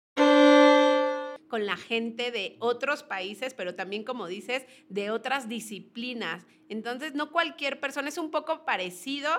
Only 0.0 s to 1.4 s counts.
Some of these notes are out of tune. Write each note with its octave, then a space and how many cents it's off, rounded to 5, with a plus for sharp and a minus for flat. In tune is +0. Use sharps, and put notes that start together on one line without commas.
D4 -15 C5 +0